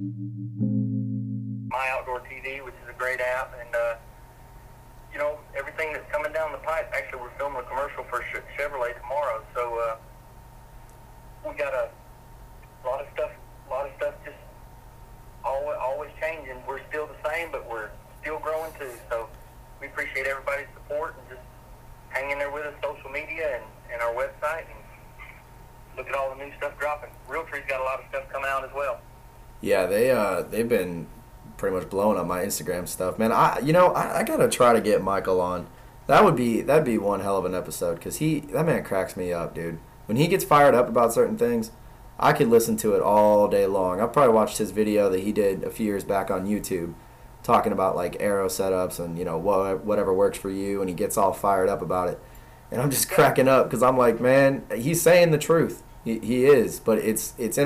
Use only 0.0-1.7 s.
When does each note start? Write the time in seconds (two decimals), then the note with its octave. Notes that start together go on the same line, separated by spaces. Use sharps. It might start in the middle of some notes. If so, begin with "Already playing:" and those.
Already playing: A#2 G3 D4
0.59 A#2 G#3 C4